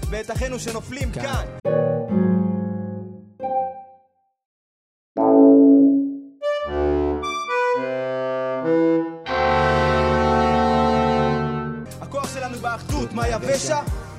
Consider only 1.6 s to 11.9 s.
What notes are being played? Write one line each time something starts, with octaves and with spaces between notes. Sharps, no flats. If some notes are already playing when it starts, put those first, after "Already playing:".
A#2 D#3 B4 C#5 D5
G#2 F#3 G#3 F4
C5 G5
A1 A2 C#4
D5
D2
D6
B4
C3
E3
D#2 D3 A3 C4 F#4 G5